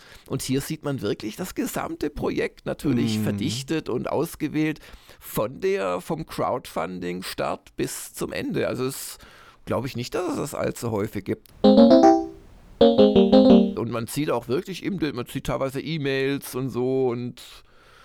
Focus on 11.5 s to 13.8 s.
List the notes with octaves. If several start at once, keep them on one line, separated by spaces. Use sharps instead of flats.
G#3 C4
A#3 C#4
C4 E4
E4 G4
A#3 C#4
G#3 C4
G3 A#3
G#3 C4
C4
G3 A#3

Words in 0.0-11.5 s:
und hier sieht man wirklich das gesamte Projekt natürlich mm. verdichtet und ausgewählt von der, vom Crowdfunding-Start bis zum Ende. Also es glaube ich nicht, dass es das allzu häufig gibt.